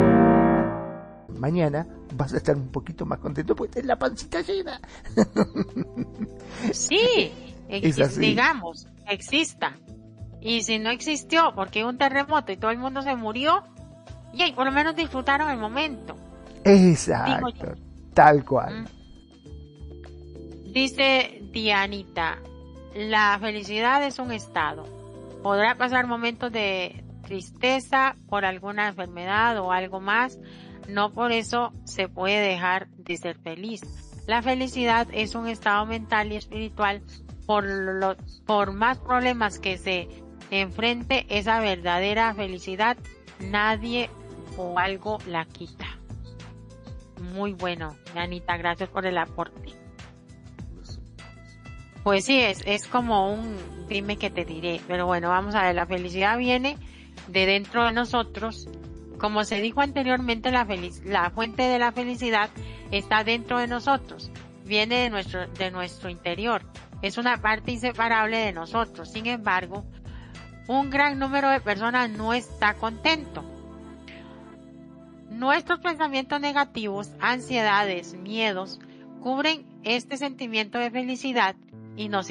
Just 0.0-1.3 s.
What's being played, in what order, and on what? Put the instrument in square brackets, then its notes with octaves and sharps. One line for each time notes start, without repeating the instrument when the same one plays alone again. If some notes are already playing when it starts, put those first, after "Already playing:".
Already playing: [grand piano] A1 A2 G3 A#3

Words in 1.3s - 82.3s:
mañana vas a estar un poquito más contento porque tenés la pancita llena. Sí, digamos, exista. Y si no existió porque un terremoto y todo el mundo se murió, y por lo menos disfrutaron el momento. Exacto, tal cual. Mm. Dice Dianita, la felicidad es un estado. Podrá pasar momentos de, tristeza por alguna enfermedad o algo más, no por eso se puede dejar de ser feliz. La felicidad es un estado mental y espiritual por, lo, por más problemas que se enfrente esa verdadera felicidad, nadie o algo la quita. Muy bueno, Anita, gracias por el aporte. Pues sí, es, es como un dime que te diré, pero bueno, vamos a ver, la felicidad viene de dentro de nosotros. Como se dijo anteriormente, la, fuente de la felicidad está dentro de nosotros, viene de nuestro, de nuestro interior, es una parte inseparable de nosotros. Sin embargo, un gran número de personas no está contento. Nuestros pensamientos negativos, ansiedades, miedos, cubren este sentimiento de felicidad y nos